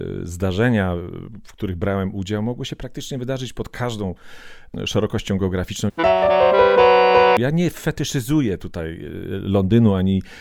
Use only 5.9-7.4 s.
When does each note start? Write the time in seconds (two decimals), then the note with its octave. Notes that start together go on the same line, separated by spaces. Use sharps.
5.99 E3
6.04 F#3 E5
6.22 D5
6.29 F#3
6.40 C5
6.53 G3
6.59 B4
6.77 F#3 B4
7.15 B4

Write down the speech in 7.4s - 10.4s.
Ja nie fetyszyzuję tutaj e, Londynu ani,